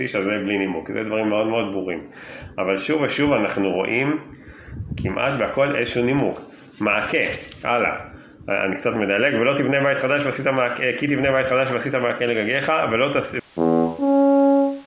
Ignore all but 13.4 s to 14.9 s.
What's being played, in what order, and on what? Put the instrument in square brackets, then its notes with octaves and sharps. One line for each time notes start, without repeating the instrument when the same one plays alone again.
[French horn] E2
C#4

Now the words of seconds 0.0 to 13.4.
איש, אז זה בלי נימוק, זה דברים מאוד מאוד ברורים. אבל שוב ושוב אנחנו רואים כמעט בהכל איזשהו נימוק. מעקה, הלאה. אני קצת מדלג, ולא תבנה בית חדש ועשית מעקה, כי תבנה בית חדש ועשית מעקה לגגיך, ולא, תס,